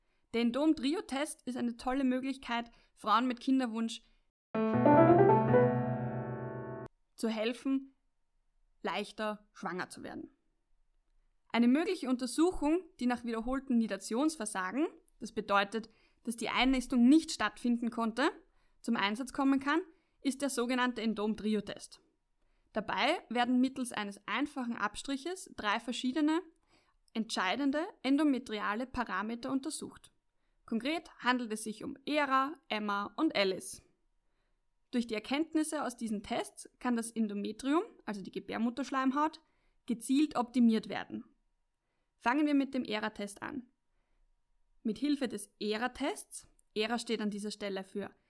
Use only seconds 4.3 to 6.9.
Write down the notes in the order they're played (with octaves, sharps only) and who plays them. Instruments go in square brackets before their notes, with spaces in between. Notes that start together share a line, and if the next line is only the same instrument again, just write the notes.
[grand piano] A3
B2
[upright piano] D4
[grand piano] C2 [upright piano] E4
[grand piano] C2 [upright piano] F4
[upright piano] G4
[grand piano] A3 [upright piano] A4
[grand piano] B2
[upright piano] B4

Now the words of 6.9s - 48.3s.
zu helfen, leichter schwanger zu werden. Eine mögliche Untersuchung, die nach wiederholten Nidationsversagen, das bedeutet, dass die Einnistung nicht stattfinden konnte, zum Einsatz kommen kann, ist der sogenannte Endom-Trio-Test. Dabei werden mittels eines einfachen Abstriches drei verschiedene entscheidende endometriale Parameter untersucht. Konkret handelt es sich um ERA, Emma und Alice. Durch die Erkenntnisse aus diesen Tests kann das Endometrium, also die Gebärmutterschleimhaut, gezielt optimiert werden. Fangen wir mit dem ERA-Test an. Mit Hilfe des ERA-Tests, ERA steht an dieser Stelle für